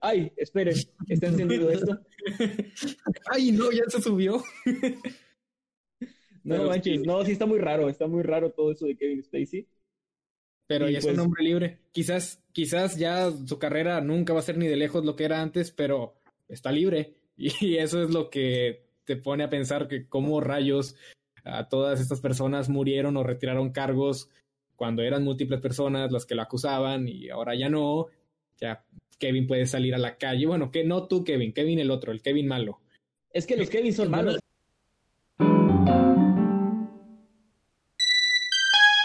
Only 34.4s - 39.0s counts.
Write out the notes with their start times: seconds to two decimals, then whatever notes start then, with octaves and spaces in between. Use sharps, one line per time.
35.40 E3 F#3 G#3 D4 B4
35.68 F#2 G4
35.87 A#3 C4 F#4 C5 D5 F5
36.17 F#3 D4
36.37 G3 A3
38.00 B6
38.52 G6
38.74 G#5